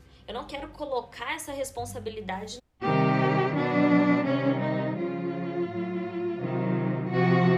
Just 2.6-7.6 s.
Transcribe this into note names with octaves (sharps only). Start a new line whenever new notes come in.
C3 D#3 G3 G4
B2 F#3 D4
C3 D#3 G3 C#4
D#4
C#3 F3 F4
A2 F#3
C3 D#3 F#3
C3 F3 F#4